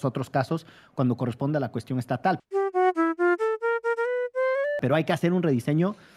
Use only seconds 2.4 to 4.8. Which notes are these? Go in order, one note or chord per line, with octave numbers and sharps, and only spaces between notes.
G4
F#4
E4
F4
A4
A#4
A#4
A#4
B4
C5
C#5
D5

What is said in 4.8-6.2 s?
Pero hay que hacer un rediseño